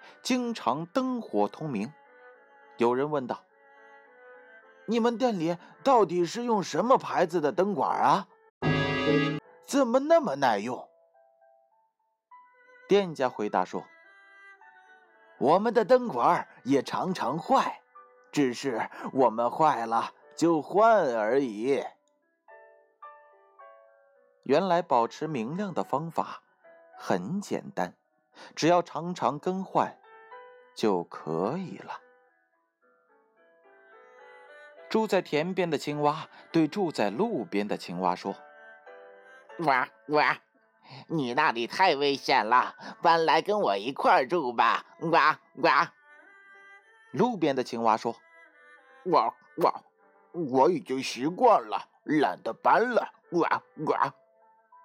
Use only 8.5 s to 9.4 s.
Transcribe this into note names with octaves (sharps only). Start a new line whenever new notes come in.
G#1 D2 G4 G#4 C#5
D#3 A3 C#4